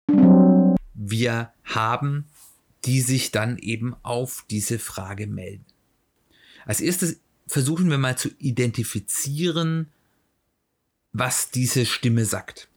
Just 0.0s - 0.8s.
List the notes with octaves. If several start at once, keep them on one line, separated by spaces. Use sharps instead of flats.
F#3 G3 C4 D4